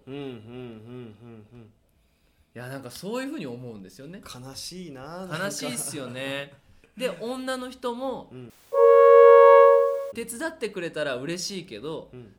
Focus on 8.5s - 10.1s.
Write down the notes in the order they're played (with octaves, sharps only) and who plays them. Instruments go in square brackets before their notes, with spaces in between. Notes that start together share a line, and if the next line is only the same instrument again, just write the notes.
[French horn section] A#4 [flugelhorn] C#5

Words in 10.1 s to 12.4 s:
手伝ってくれたら嬉しいけど、うん。